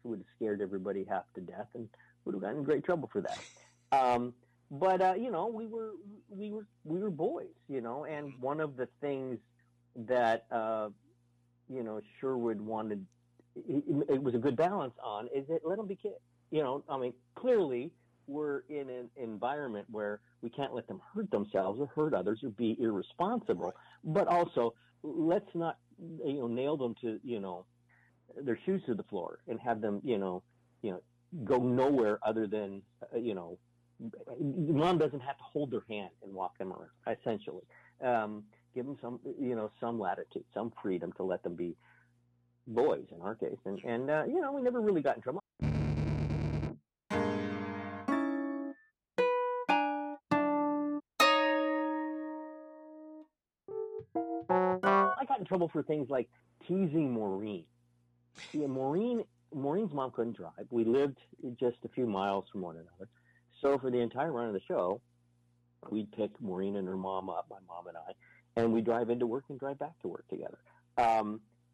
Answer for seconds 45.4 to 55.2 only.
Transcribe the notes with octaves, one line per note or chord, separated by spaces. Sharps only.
G#1 D2
G2 A#2 G#3
C#4 D#4 E4 C#6 A6
B4
D4 G#5 A#5
D4
D#4 C#5
G4 A4
E4 A#4 F5
F#3 C5 G#5 A5
G3 C5 E5 F#5 C#6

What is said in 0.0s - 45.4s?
It would have scared everybody half to death and would have gotten in great trouble for that. Um, but uh, you know, we were we were we were boys, you know, and one of the things that uh, you know Sherwood wanted it, it was a good balance on is that let them be kids. You know, I mean, clearly we're in an environment where we can't let them hurt themselves or hurt others or be irresponsible, but also let's not you know nail them to you know their shoes to the floor and have them you know you know go nowhere other than uh, you know mom doesn't have to hold their hand and walk them around essentially. Um, give them some you know some latitude some freedom to let them be boys in our case. And and uh, you know we never really got in trouble.